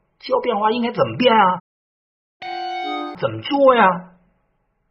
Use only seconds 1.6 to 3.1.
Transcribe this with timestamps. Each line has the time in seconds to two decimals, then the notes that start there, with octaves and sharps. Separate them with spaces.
2.42 F4 F#5 G5
2.83 D4 G#4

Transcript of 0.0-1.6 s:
需要变化，应该怎么变啊？